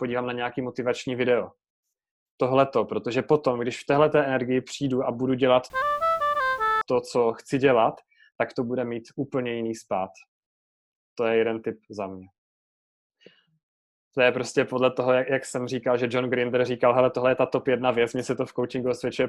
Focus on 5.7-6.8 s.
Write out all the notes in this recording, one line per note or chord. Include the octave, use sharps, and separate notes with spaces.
C5
D5
E5
D5
D5
C5
A4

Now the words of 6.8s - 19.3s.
to, co chci dělat, tak to bude mít úplně jiný spát. To je jeden tip za mě. To je prostě podle toho, jak, jak jsem říkal, že John Grinder říkal, hele, tohle je ta top jedna věc, mně se to v coachingu osvědčuje